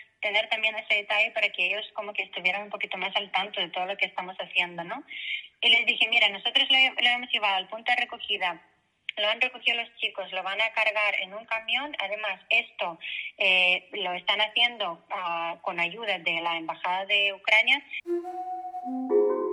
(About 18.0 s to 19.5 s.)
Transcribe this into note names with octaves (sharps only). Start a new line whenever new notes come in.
F4
F#5
F#5
C4
E4 F4 G#4 C5
F#4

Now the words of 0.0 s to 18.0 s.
tener también ese detalle para que ellos como que estuvieran un poquito más al tanto de todo lo que estamos haciendo, ¿no? Y les dije, mira, nosotros lo, lo hemos llevado al punto de recogida lo han recogido los chicos, lo van a cargar en un camión. Además, esto eh, lo están haciendo uh, con ayuda de la Embajada de Ucrania.